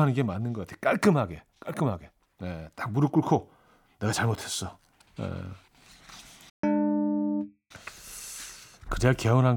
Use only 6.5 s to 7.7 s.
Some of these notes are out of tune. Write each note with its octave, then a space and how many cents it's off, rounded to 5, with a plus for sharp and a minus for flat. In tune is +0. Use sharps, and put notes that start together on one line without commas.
G#3 +0 D4 +25